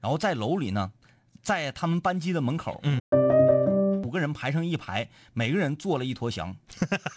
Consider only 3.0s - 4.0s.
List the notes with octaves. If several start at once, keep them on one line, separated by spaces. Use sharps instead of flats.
C3 D5
D#5
C3
D5
G3 D5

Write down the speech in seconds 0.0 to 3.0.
然后在楼里呢，在他们班级的门口，嗯。